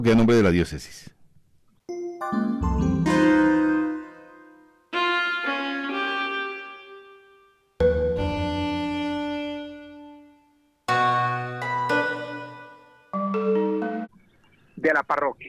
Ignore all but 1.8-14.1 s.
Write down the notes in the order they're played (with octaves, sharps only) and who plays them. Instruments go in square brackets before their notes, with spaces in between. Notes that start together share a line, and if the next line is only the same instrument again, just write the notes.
[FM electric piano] F4
D#5 G5 C6 D6 F#6 A6
G#3 A#3 C#4
C2 F2 F3 A4 A5 C6
E3 G3 C4 G4
[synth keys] D#4 F4 B4 C5
[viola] F4
C#4
G4
[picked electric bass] D#2 F3 [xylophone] B4
[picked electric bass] F#1 F2 [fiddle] D4
[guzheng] B2 [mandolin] F#4 C#6
[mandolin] B5
[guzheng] D4 [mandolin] B4
[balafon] G3
A4
D#4
A3